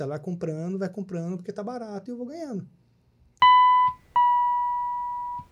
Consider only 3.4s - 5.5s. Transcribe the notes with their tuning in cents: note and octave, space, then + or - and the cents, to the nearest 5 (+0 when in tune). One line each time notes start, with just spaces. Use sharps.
B5 +20
B5 -25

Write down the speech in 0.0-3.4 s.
Ela vai comprando, vai comprando porque tá barato e eu vou ganhando.